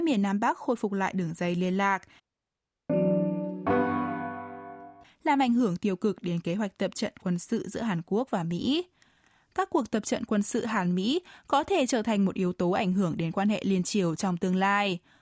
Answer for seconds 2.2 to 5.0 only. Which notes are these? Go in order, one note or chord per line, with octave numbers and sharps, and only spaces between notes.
E3 F#3 D4
G2 B3 F5 F#5 C#6